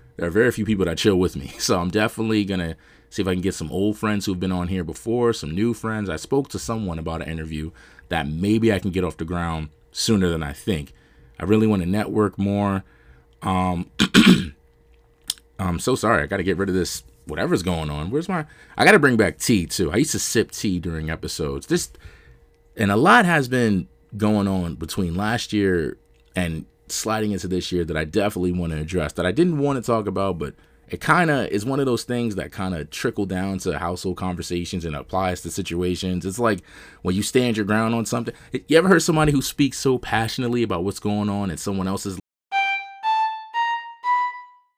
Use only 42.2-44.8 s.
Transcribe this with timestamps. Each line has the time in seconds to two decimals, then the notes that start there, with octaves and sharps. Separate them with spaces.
42.53 G5
43.04 A5
43.54 A#5
44.04 B5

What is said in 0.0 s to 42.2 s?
there are very few people that chill with me. So I'm definitely gonna see if I can get some old friends who've been on here before, some new friends. I spoke to someone about an interview that maybe I can get off the ground sooner than I think. I really want to network more. Um, I'm so sorry. I got to get rid of this whatever's going on. Where's my? I got to bring back tea too. I used to sip tea during episodes. This and a lot has been going on between last year and sliding into this year that I definitely want to address that I didn't want to talk about, but it kind of is one of those things that kind of trickle down to household conversations and applies to situations. It's like when you stand your ground on something. You ever heard somebody who speaks so passionately about what's going on in someone else's